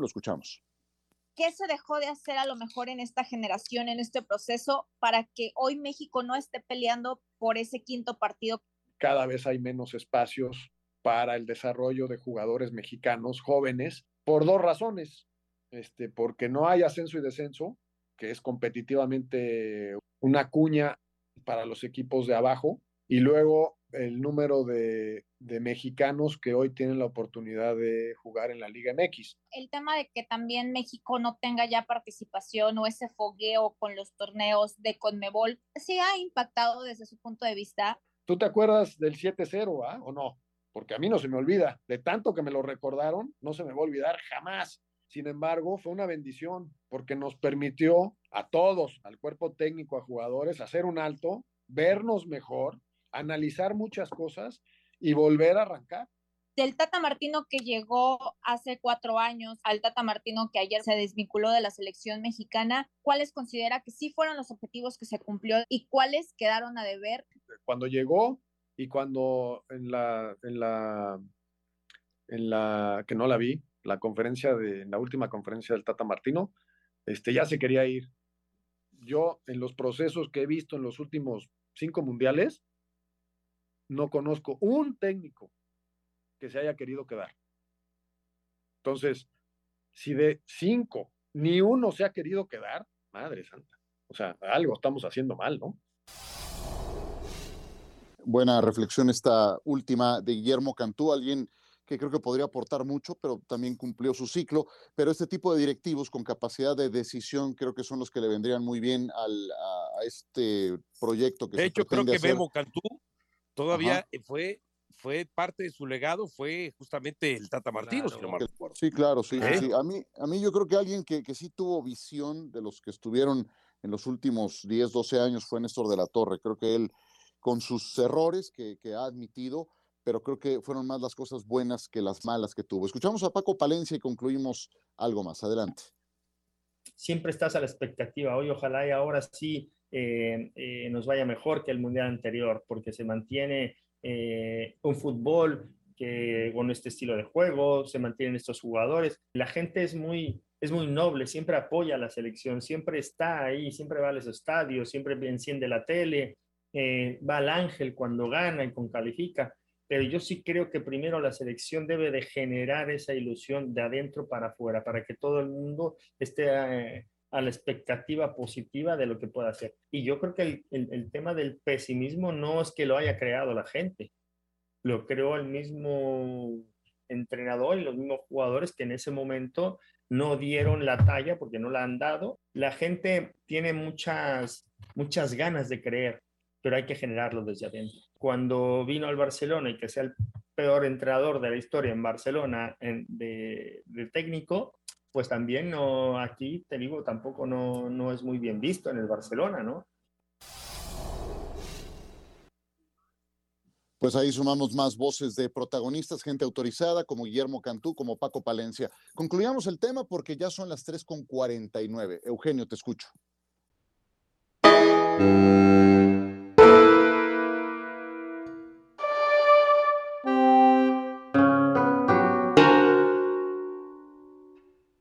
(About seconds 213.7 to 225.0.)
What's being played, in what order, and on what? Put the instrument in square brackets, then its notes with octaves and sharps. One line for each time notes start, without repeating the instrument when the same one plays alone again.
[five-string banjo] E3 D#5 [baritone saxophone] G#4
[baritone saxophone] G2
[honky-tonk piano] A#3 E4 B4 [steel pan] A4
[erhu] D5
[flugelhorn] C4 [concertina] G4 G5
[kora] C#3 C#4
B3 B4
F#3 F#4 G4
[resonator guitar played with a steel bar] D4 F#4 A#4 C5 G#5 A#5